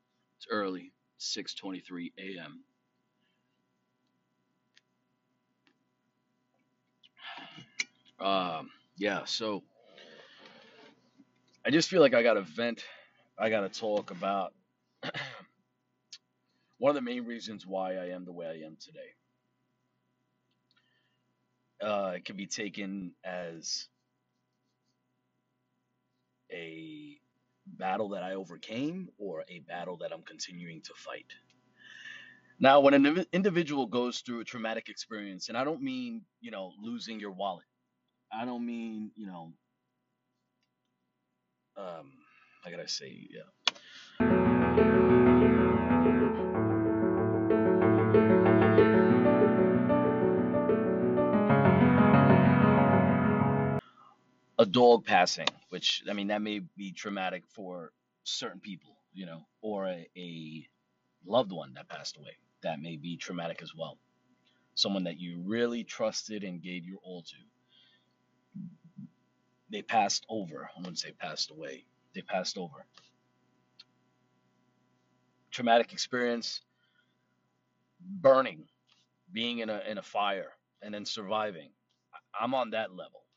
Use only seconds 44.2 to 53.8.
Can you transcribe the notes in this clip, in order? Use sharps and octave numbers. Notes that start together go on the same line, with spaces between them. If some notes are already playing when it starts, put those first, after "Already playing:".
Already playing: E2 B2 A3
F#3
B2
E2
A3
F#3
B2
E2
A3
F#3
B2
E2
A3
A3
F#3
A2
A2
A3
F#3
A2
A2
A3
F#3
A2
A2
A3
F#3
A2
A2
A3
F#3
B2
D4
A3
F#3
B2
D4
A3
F#3
B2
D4
A3
F#3
B2
D4
G#3
C#3
F#2
B3
G#3
C#3
F#2
B3
G#3
C#3
F#2
B3
G#3
C#3